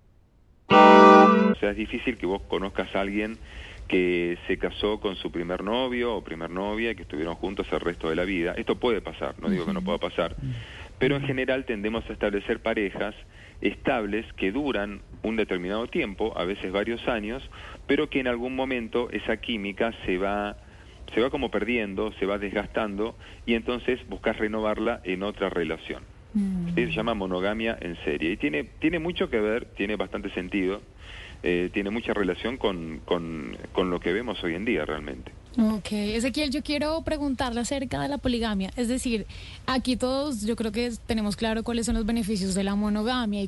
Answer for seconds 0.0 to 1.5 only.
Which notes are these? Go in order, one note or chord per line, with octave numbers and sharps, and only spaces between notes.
G3 A3 D#4 G4 B4 D6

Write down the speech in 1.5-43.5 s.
O sea, es difícil que vos conozcas a alguien que se casó con su primer novio o primer novia que estuvieron juntos el resto de la vida. Esto puede pasar, no digo que no pueda pasar, pero en general tendemos a establecer parejas estables que duran un determinado tiempo, a veces varios años, pero que en algún momento esa química se va se va como perdiendo, se va desgastando y entonces buscas renovarla en otra relación. Mm. Se llama monogamia en serie. Y tiene, tiene mucho que ver, tiene bastante sentido, eh, tiene mucha relación con, con, con, lo que vemos hoy en día realmente. Ok, Ezequiel, yo quiero preguntarle acerca de la poligamia. Es decir, aquí todos yo creo que tenemos claro cuáles son los beneficios de la monogamia y